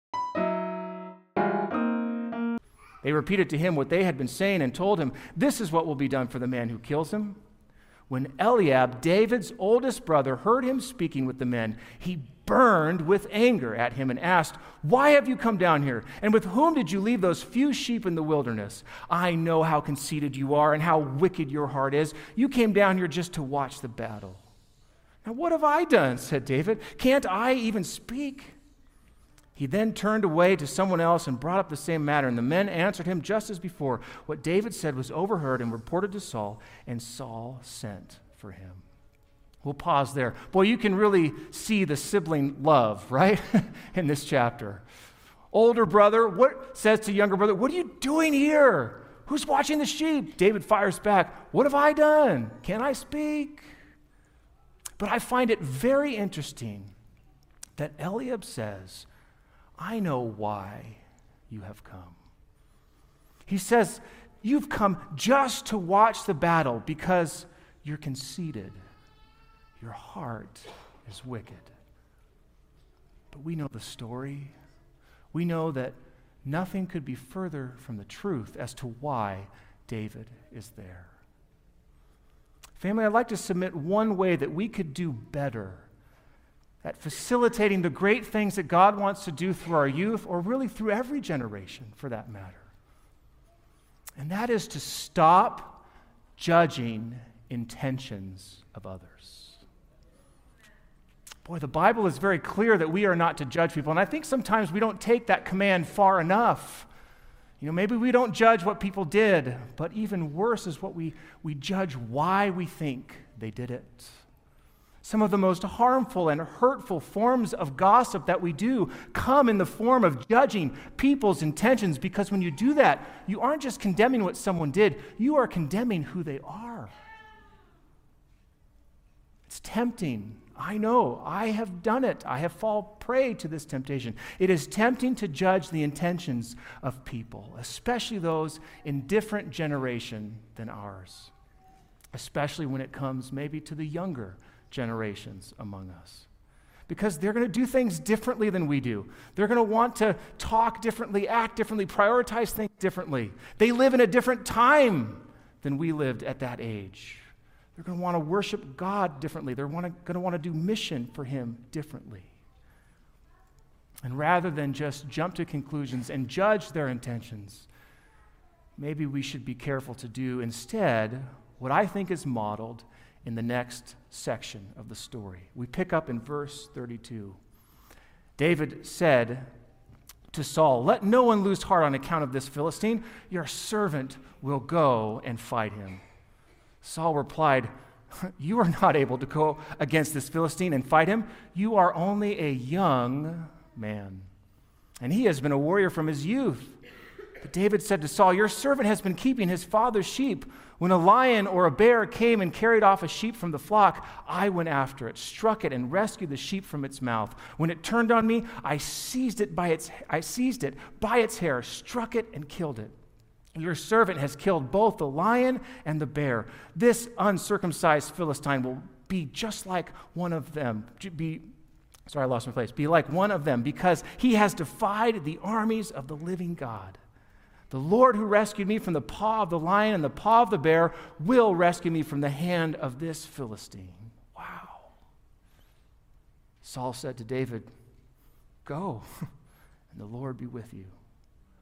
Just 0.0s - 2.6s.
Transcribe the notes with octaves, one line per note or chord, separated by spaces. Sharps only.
B5
F#3 E4 D#5
E3 G3 G#3 F4 F#4
A#3 C4 D#4 D#6
A#3